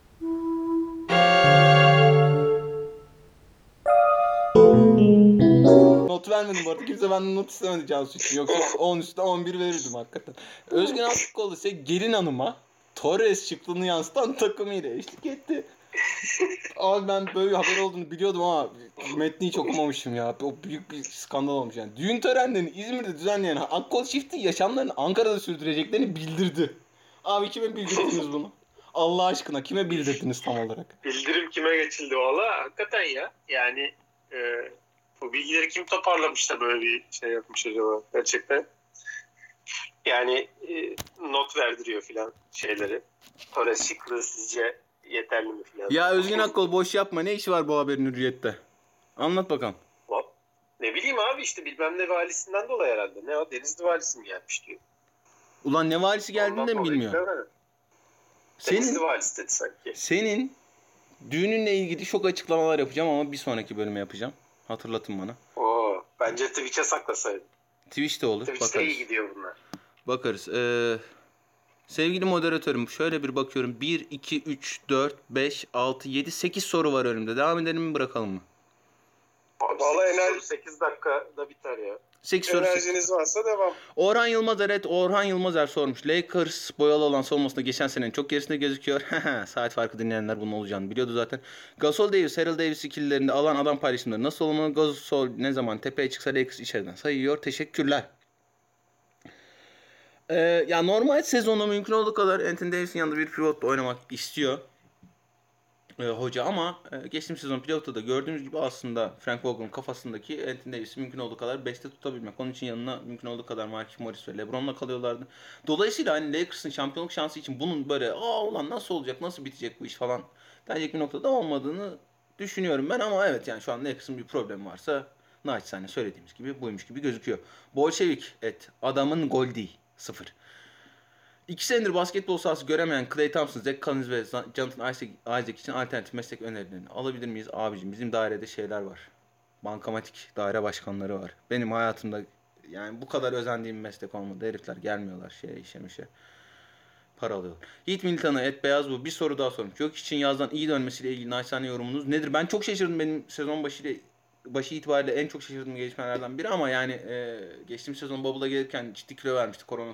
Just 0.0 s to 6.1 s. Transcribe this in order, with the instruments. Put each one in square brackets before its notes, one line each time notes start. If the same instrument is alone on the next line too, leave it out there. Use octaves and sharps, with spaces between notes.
[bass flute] E4
[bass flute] F3 [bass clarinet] G4 [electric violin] C#5 F5
[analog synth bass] D3
[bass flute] A4
[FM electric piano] D5 F5 D#6
F3 A3 F4 G4 A4 B4
B2
G#3
C3 B3 E4
C#4 E4 F#4 G4 A#4 C#5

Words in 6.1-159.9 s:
not vermedim bu arada. Kimse benden not istemedi Cansu için. Yoksa 10 üstüne 11 verirdim hakikaten. Özgün Akkoğlu ise gelin hanıma Torres şıklığını yansıtan takımıyla eşlik etti. Abi ben böyle bir haber olduğunu biliyordum ama metni hiç okumamışım ya. O büyük bir skandal olmuş yani. Düğün törenlerini İzmir'de düzenleyen Akkol çifti yaşamlarını Ankara'da sürdüreceklerini bildirdi. Abi kime bildirdiniz bunu? Allah aşkına kime bildirdiniz tam olarak? Bildirim kime geçildi valla? Hakikaten ya. Yani e, bu bilgileri kim toparlamış da böyle bir şey yapmış acaba? Gerçekten. Yani e, not verdiriyor filan şeyleri. Torres şıklığı sizce yeterli mi filan? Ya Özgün Akkol boş yapma. Ne işi var bu haberin hürriyette? Anlat bakalım. Ne bileyim abi işte bilmem ne valisinden dolayı herhalde. Ne o Denizli valisi mi gelmiş diyor. Ulan ne varisi geldiğini de mi bilmiyor? bilemedim. Denizli Senin, valisi dedi sanki. senin düğününle ilgili çok açıklamalar yapacağım ama bir sonraki bölüme yapacağım. Hatırlatın bana. Oo, bence Twitch'e saklasaydın. Twitch'te olur. Twitch'te iyi Bakarız. gidiyor bunlar. Bakarız. Ee, sevgili moderatörüm şöyle bir bakıyorum. 1, 2, 3, 4, 5, 6, 7, 8 soru var önümde. Devam edelim mi bırakalım mı? Abi Vallahi 8, enerji- 8 dakikada biter ya. 8 soru. Enerjiniz varsa devam. Orhan Yılmazer evet Orhan Yılmazer sormuş. Lakers boyalı olan savunmasında geçen senenin çok gerisinde gözüküyor. Saat farkı dinleyenler bunun olacağını biliyordu zaten. Gasol Davis, Harold Davis ikililerinde alan adam paylaşımları nasıl olmalı? Gasol ne zaman tepeye çıksa Lakers içeriden sayıyor. Teşekkürler. Ee, ya normal sezonda mümkün olduğu kadar Anthony Davis'in yanında bir pivotla oynamak istiyor e, hoca ama e, geçtiğimiz sezon pilotta da gördüğümüz gibi aslında Frank Vogel'ın kafasındaki Anthony Davis'i mümkün olduğu kadar beste tutabilmek. Onun için yanına mümkün olduğu kadar Markieff Morris ve LeBron'la kalıyorlardı. Dolayısıyla hani Lakers'ın şampiyonluk şansı için bunun böyle aa ulan nasıl olacak nasıl bitecek bu iş falan denecek bir noktada olmadığını düşünüyorum ben ama evet yani şu an Lakers'ın bir problemi varsa naçizane söylediğimiz gibi buymuş gibi gözüküyor. Bolşevik et adamın gol değil sıfır. İki senedir basketbol sahası göremeyen Clay Thompson, Zach Collins ve Jonathan Isaac, için alternatif meslek önerilerini alabilir miyiz? Abicim bizim dairede şeyler var. Bankamatik daire başkanları var. Benim hayatımda yani bu kadar özendiğim meslek olmadı. Herifler gelmiyorlar şeye işe mişe. Para alıyorlar. Yiğit Militan'a et beyaz bu. Bir soru daha sormuş. Yok için yazdan iyi dönmesiyle ilgili naçizane yorumunuz nedir? Ben çok şaşırdım benim sezon başıyla başı itibariyle en çok şaşırdığım gelişmelerden biri ama yani e, geçtiğimiz sezon Bubble'a gelirken ciddi kilo vermişti korona